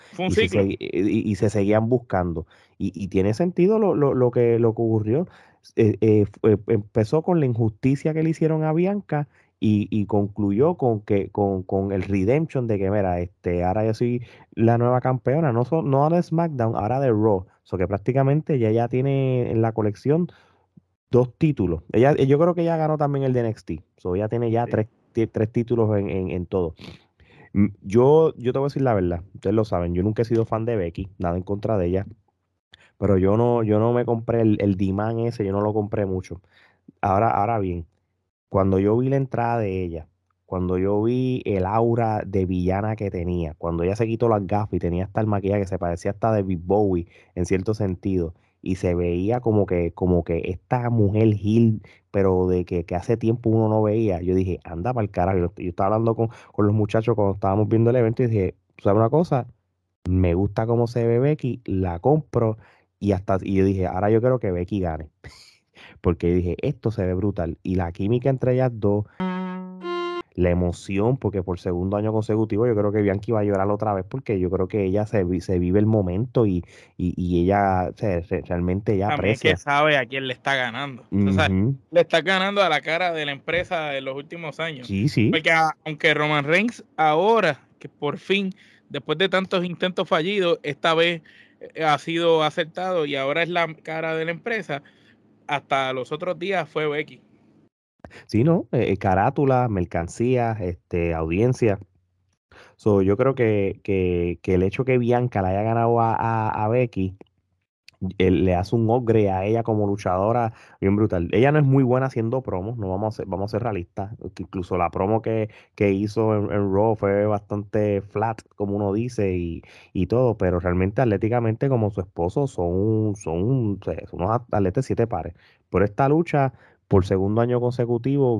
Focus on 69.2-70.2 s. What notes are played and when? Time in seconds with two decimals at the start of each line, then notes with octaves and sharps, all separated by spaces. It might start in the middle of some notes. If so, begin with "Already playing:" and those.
Already playing: F#3
69.83 F4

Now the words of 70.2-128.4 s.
la emoción, porque por segundo año consecutivo yo creo que Bianchi va a llorar otra vez, porque yo creo que ella se, se vive el momento y, y, ella se, realmente ya También que sabe a quién le está ganando. le está ganando a la cara de la empresa en los últimos años. Sí, sí. Porque aunque Roman Reigns ahora, que por fin, después de tantos intentos fallidos, esta vez eh, ha sido aceptado y ahora es la cara de la empresa, hasta los otros días fue Becky. Sí, ¿no? Eh, eh, carátula, mercancía, este, audiencia. So, yo creo que, que, que, el hecho que Bianca la haya ganado a, a, Becky le hace un upgrade a ella como luchadora bien brutal. Ella no es muy buena haciendo promos, no vamos a ser, vamos a ser realistas. Incluso la promo que, que hizo en, Raw fue bastante flat, como uno dice, y, y, todo, pero realmente atléticamente como su esposo son, son, son unos atletas siete pares. Por esta lucha, por segundo año consecutivo,